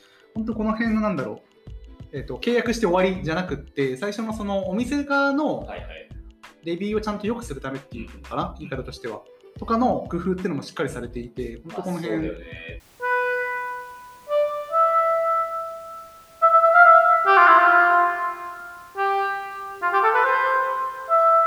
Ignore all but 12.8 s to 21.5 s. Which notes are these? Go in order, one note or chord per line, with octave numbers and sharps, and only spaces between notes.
B4
D5
E5
E5
E5
E5
F5
E5
G4
F4
E4
F4
G4
F4
G4
A4
B4
C5
E5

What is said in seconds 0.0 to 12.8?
本当この辺のなんだろう、えっと、契約して終わりじゃなくって、最初のそのお店側のレビューをちゃんと良くするためっていうのかな、言い方としては。とかの工夫っていうのもしっかりされていて、本当この辺、まあそうだよね。